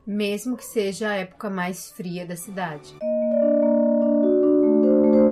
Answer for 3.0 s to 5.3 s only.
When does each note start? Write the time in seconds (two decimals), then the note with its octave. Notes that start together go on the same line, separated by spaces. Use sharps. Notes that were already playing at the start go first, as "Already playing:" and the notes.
3.01 A#3 D#5
3.22 A#3
3.31 D5
3.42 D4
3.62 A#3
3.83 D4
4.02 D4
4.23 F#4
4.43 D4
4.63 A3
4.83 D4 C5
5.04 A3
5.13 C5